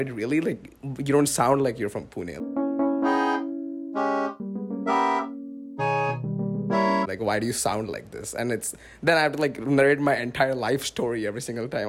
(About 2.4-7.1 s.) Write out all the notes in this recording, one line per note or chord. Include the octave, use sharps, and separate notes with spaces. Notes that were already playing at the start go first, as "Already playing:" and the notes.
Already playing: A#3 B3 C#4 D#4
C#4 E4
C#4 E4
B3 C#4 D#4 E4 G#4 D#5 G5
G#3 C#4 G4
G3 A#3
G#3 B3
A#3 C#4
A#3 B3 C#4 G4 A#4 E5
B2 D#3 D#4 G#4 C#5 G#5
B2
D#3 G3
G3 A#3
G#3 B3
G3 A#3 E4 A#4 C#5 E5
C#4